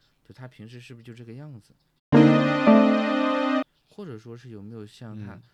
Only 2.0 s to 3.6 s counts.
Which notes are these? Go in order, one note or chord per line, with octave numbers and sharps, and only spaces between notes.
D3 A#3 C4 D4 D#4 D#5
A3 D5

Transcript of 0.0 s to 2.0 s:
就他平时是不是就这个样子，